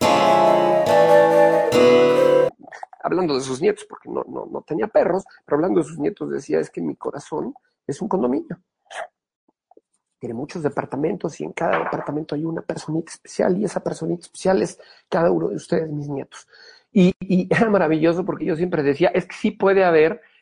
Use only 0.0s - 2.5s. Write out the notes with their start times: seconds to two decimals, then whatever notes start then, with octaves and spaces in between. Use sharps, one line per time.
0.01 D3 F3 G#3 C#4 E4 F5
0.23 E5
0.44 D#5
0.86 E3 A3 C#4 D5
1.08 D5
1.30 D5
1.51 D#5
1.65 A#4
1.72 D3 F#3 B3 E4 B4
2.07 B4
2.15 C5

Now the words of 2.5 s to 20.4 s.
hablando de sus nietos, porque no, no, no tenía perros, pero hablando de sus nietos decía, es que mi corazón es un condominio. Tiene muchos departamentos y en cada departamento hay una personita especial y esa personita especial es cada uno de ustedes, mis nietos. Y, y era maravilloso porque yo siempre decía, es que sí puede haber